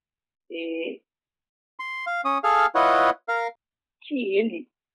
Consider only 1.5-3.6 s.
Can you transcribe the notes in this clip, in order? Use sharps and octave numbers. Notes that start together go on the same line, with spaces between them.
C6
F5
C#4 D#6
G#4 A4 F5 F6
E4 F4 B4 C#5 D#5 F#5
A#4 F5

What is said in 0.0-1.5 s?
é,